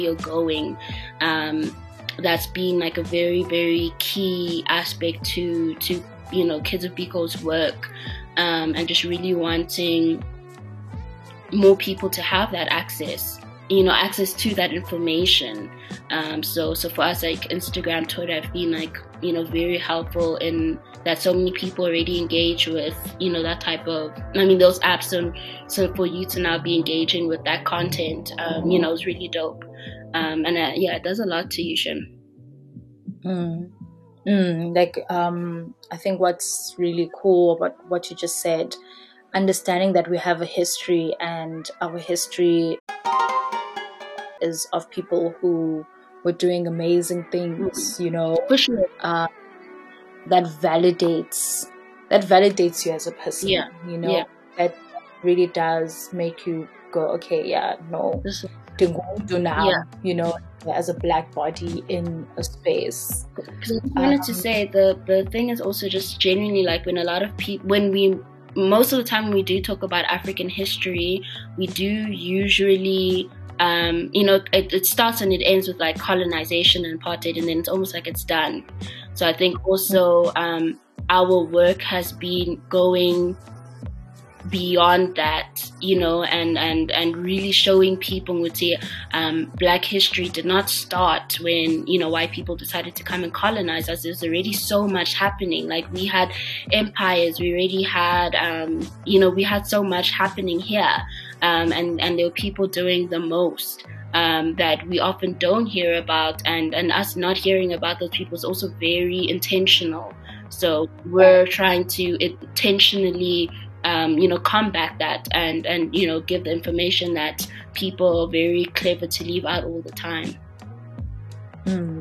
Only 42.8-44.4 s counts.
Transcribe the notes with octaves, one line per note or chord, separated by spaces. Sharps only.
G#4 G#5
G4 A#4 D#5 A#5
C6
A#4 A#5
C5 C6
G#4 A#4 D5 A#5
G#4 G#5
G#4 D5
G#5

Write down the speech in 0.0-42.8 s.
you're going. Um, that's been like a very very key aspect to to you know Kidz of Biko's work, um, and just really wanting more people to have that access you know access to that information um, so so for us like instagram twitter have been like you know very helpful in that so many people already engage with you know that type of i mean those apps and so for you to now be engaging with that content um, you know is really dope um, and uh, yeah it does a lot to you Shim. Mm. Mm, like um, i think what's really cool about what you just said understanding that we have a history and our history